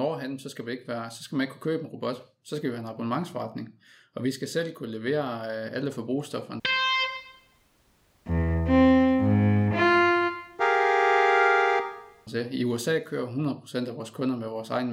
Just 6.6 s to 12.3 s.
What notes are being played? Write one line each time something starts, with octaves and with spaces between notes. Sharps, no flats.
C5
E2
C4
G#2
F4
G4 G#4 A#4 F5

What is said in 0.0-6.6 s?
år hen, så skal, vi ikke være, så skal man ikke kunne købe en robot. Så skal vi have en abonnementsforretning. Og vi skal selv kunne levere øh, alle forbrugsstofferne